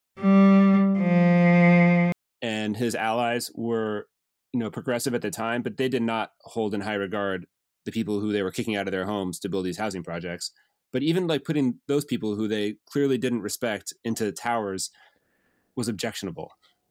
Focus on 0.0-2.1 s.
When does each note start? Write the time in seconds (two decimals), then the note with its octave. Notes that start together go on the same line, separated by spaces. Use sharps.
0.21 G3
0.99 F3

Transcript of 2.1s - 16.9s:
and his allies were, you know, progressive at the time, but they did not hold in high regard the people who they were kicking out of their homes to build these housing projects. But even like putting those people who they clearly didn't respect into towers was objectionable.